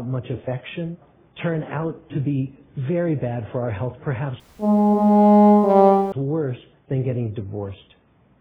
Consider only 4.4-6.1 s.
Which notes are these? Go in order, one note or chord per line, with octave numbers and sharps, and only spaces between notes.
G#3
G#3
G3